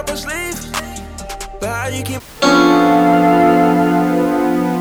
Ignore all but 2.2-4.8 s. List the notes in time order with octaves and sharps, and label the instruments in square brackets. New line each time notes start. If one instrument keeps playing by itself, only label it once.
[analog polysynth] F3 B3 [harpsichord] C#4 [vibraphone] D4 [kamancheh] A4 F5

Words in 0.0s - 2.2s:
up her sleeve. But how you keep